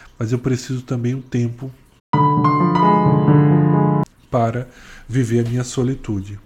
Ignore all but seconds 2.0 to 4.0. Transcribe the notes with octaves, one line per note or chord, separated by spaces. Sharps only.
D3 B5
D3
C6
F3
B5
G#3
D3
D3
F3
G#3